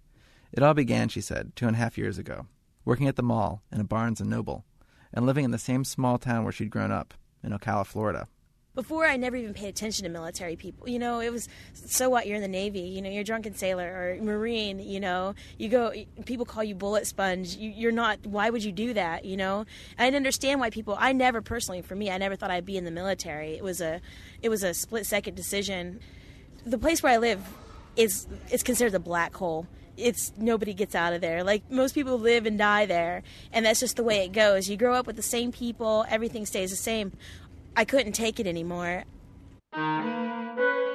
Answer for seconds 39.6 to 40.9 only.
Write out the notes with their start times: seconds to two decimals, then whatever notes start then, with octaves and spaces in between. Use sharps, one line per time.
39.73 D#3 D#4
40.02 A#3 B4
40.58 C#4 B4